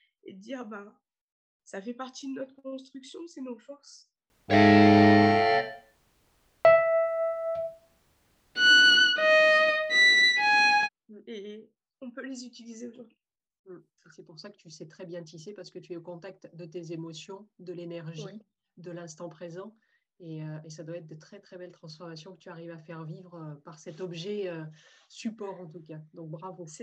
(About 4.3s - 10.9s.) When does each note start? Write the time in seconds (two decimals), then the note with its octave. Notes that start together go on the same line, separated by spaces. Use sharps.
4.51 G#2 A4 C#5 E5 F5 G5
6.65 E5
8.59 F#6
9.20 D#5
9.92 B6
10.39 G#5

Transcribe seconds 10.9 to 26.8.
mm. et on peut les utiliser aujourd'hui. Mmh. C'est pour ça que tu sais très bien tisser parce que tu es au contact de tes émotions, de l'énergie, de l'instant présent. Euh, et, ça doit être de très très belles transformations que tu arrives à faire vivre euh, par cet objet euh, support en tout cas. Donc bravo,